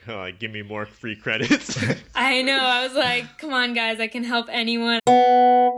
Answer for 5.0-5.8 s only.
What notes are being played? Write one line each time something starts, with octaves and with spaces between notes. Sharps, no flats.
B3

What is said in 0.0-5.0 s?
Like, give me more free credits. I know. I was like, "Come on, guys! I can help anyone.